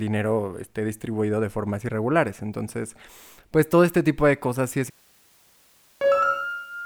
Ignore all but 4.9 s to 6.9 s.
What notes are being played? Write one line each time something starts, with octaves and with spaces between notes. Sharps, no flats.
C#5
E6
F6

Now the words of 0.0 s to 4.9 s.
dinero esté distribuido de formas irregulares. Entonces, pues todo este tipo de cosas sí es